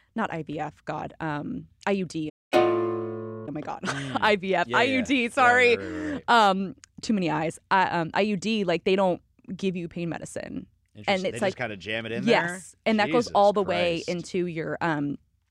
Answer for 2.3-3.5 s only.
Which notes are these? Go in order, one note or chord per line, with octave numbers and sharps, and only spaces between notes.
A2 F4 D5 D#5 F#5